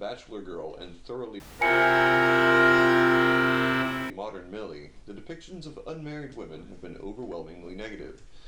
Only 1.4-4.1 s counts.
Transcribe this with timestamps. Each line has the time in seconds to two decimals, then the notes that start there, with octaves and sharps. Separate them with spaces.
1.61 C3 C4 E4 F4 A#4 G#5 C#7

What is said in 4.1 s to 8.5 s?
Modern Millie, the depictions of unmarried women have been overwhelmingly negative.